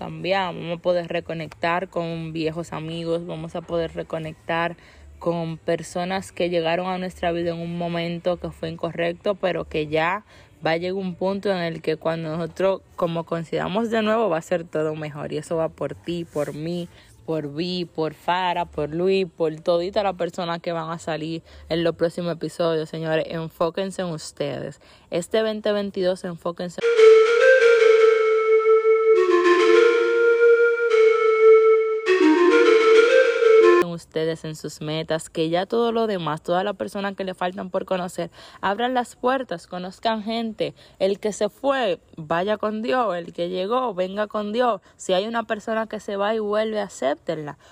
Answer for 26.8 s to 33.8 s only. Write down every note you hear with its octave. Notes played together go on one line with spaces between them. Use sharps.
A#4
A4
A#4
C5
A#4
A4
A4
F#4
F4
F4
A4
A#4
A4
F#4
D#4
F4
A#4
A4
A4
A#4
C5
A#4
A4
F4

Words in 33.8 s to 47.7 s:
en ustedes, en sus metas, que ya todo lo demás, todas las personas que le faltan por conocer, abran las puertas, conozcan gente. El que se fue, vaya con Dios. El que llegó, venga con Dios. Si hay una persona que se va y vuelve, acéptenla.